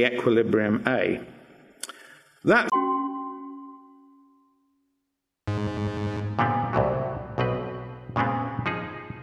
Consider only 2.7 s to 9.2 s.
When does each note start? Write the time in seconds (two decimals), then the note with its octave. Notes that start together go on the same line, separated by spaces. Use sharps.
2.72 C#4 F#4 G5 C6
5.48 G#2
6.39 A#2 D3 G3 B3 C4
6.73 C2 A2 E3 F#3
7.38 B1 B2 C4 B4
8.16 A#2 C#3 G#3 B3 C4
8.66 F3 D#4 G#4